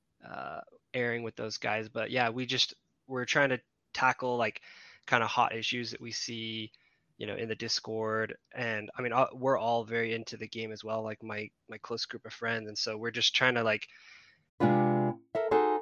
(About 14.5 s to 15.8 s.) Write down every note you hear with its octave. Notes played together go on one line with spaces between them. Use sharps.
C3 G#3 D4 F4 B4
A4 A#4 E5
D#4 F#4 G#4 A4 C5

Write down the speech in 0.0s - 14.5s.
uh, airing with those guys but yeah we just we're trying to tackle like kind of hot issues that we see you know in the discord and i mean we're all very into the game as well like my my close group of friends and so we're just trying to like